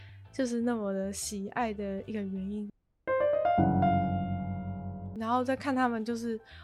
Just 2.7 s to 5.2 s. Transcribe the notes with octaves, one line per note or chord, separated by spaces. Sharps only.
C5
D5
D#5
F5
G1 F#2 C#3 E3 F#5
F5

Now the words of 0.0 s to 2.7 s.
就是那么的喜爱的一个原因。